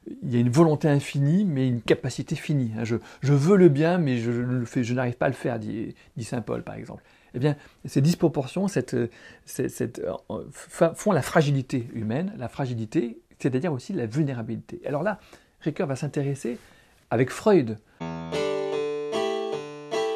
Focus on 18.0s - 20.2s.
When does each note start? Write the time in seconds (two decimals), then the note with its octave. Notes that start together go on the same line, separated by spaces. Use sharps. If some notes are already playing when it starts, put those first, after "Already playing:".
Already playing: E2
18.32 D3 G3 D4 A4
18.72 D3
19.12 A3 E4 G4
19.53 D3
19.92 A3 E4 G4